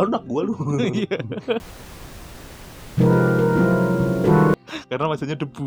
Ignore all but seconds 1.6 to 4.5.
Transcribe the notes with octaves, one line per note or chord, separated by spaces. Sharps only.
C3 F3 G#3 D#4 A#4 B4
G4
A#4
F#3 C4 E4 F4
C#3
D#3 G3 F4 F#4 A4 B4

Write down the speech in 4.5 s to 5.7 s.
Karena wajahnya debu.